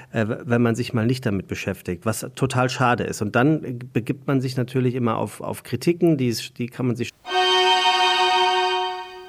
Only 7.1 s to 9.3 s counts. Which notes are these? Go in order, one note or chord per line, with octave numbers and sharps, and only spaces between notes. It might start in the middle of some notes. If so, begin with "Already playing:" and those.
F#4 F#5 A#5 D#6 G6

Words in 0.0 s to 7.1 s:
äh, wenn man sich mal nicht damit beschäftigt, was total schade ist. Und dann begibt man sich natürlich immer auf, auf Kritiken, die, die kann man sich